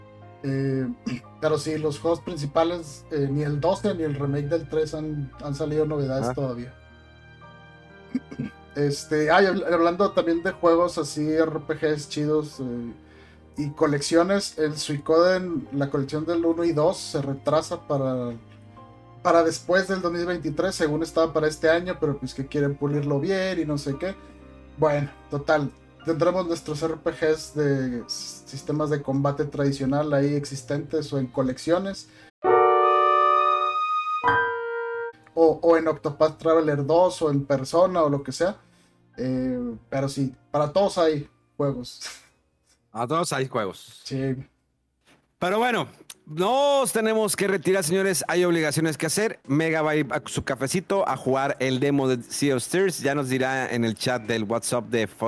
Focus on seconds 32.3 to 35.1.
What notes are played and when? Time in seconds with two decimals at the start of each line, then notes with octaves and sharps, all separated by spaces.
32.44 F#4 A4 A#4 D5
32.83 D#6
34.24 A#4 B5 G6